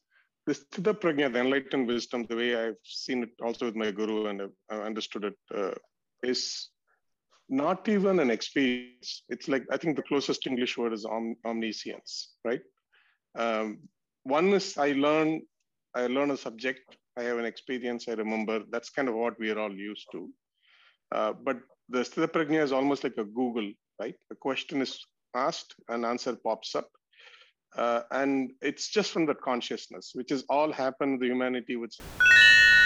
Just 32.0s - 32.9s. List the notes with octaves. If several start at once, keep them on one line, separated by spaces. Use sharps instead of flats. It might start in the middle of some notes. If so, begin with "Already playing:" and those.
F#6
E7
A#6
A6
F#7